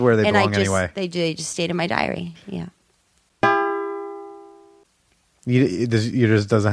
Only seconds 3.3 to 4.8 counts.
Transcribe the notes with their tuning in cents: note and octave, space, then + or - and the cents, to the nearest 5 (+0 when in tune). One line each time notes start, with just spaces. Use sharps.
E4 +35 G4 +40